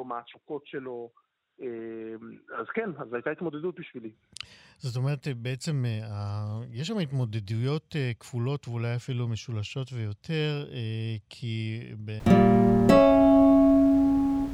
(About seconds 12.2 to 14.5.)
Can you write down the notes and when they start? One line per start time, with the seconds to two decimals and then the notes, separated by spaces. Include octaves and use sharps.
12.26 A#2 G3
12.89 C#4 E5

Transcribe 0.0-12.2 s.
מה התשוקות שלו. אה, אז כן, אז הייתה התמודדות בשבילי. זאת אומרת, בעצם אה, יש שם התמודדויות אה, כפולות ואולי אפילו משולשות ויותר, כי